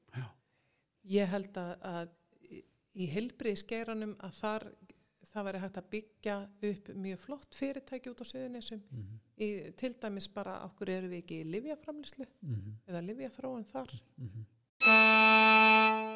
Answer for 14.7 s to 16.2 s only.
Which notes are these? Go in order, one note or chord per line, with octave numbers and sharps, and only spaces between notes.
A3 E6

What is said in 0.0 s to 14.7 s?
Já, Ég held að, að í- í heilbriði skeiranum að þar, það væri hægt að byggja upp mjög flott fyrirtæki út á söðunisum. Í, til dæmis bara okkur eru við ekki í livjaframlislu Mhm. eða livjafróun þar.